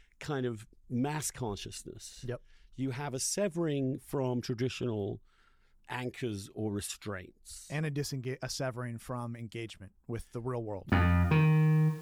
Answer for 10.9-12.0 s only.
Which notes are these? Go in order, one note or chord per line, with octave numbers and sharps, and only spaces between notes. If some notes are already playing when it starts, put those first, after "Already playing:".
F2
D#3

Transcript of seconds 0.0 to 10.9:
kind of mass consciousness. Yep. You have a severing from traditional anchors or restraints. And a disengage a severing from engagement with the real world.